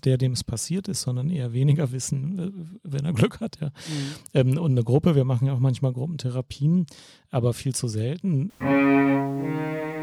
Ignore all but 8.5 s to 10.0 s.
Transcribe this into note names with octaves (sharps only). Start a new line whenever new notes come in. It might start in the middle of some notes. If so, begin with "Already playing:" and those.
C#3
D#3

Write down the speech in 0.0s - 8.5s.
der, dem es passiert ist, sondern eher weniger Wissen, wenn er Glück hat. Ja. Mhm. Ähm, und eine Gruppe, wir machen ja auch manchmal Gruppentherapien, aber viel zu selten.